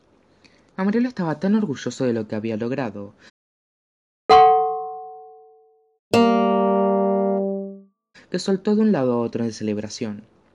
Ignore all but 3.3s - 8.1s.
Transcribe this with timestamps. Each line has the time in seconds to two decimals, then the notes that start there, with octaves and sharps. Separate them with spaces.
4.30 A4 F#5 C6 C#6
6.14 G3 A#3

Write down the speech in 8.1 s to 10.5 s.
que soltó de un lado a otro en celebración,